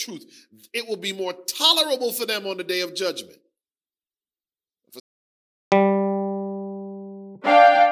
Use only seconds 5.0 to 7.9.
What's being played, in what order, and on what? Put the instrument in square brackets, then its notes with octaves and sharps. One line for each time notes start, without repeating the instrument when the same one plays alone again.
[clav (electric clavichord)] G3
[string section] D4 F5 G5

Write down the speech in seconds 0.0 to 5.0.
truth. It will be more tolerable for them on the day of judgment. For